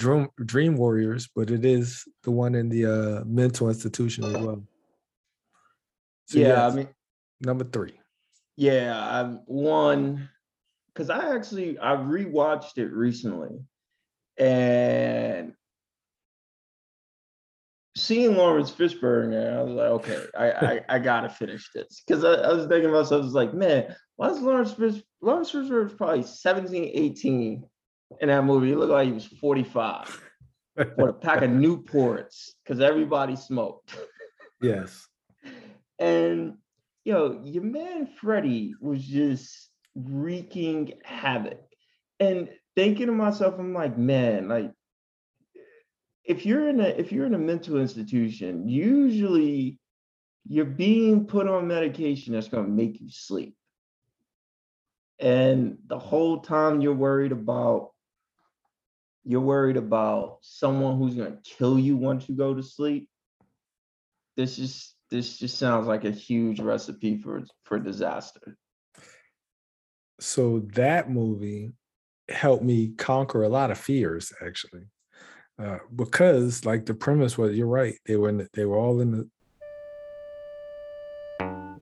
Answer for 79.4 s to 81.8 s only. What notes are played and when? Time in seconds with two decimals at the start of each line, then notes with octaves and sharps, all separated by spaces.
79.62 D5
81.40 F#2 D4